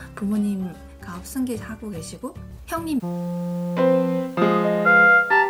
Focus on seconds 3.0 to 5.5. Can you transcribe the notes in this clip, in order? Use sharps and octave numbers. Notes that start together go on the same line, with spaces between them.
F3
C4 B4 C5
F3 G#3 D#6
D#5
B4 F5
G4 A5 A#5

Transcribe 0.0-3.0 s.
부모님 가업 승계하고 계시고 형님